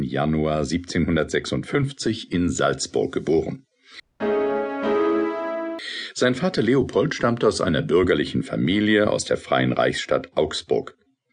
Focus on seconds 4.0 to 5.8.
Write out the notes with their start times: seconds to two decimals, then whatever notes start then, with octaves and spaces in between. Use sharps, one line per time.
4.20 A3 C#4 D#4 G#4 D#5
4.82 A3 D#4 E4 G#4 D#5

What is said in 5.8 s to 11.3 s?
Sein Vater Leopold stammte aus einer bürgerlichen Familie aus der freien Reichsstadt Augsburg.